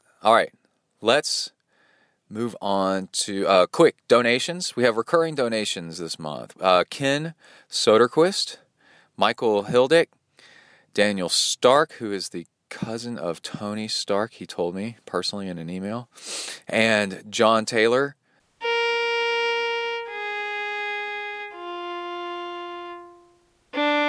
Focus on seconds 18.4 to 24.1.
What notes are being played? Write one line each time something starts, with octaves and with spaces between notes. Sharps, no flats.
A#4
G#4
F4
D4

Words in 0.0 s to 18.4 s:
All right, let's move on to uh, quick donations. We have recurring donations this month. Uh, Ken Soderquist, Michael Hildick, Daniel Stark, who is the cousin of Tony Stark, he told me personally in an email, and John Taylor,